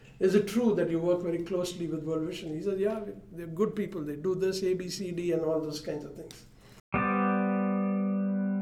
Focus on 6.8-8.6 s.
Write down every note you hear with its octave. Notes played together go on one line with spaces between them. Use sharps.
G3 B3 C5 D5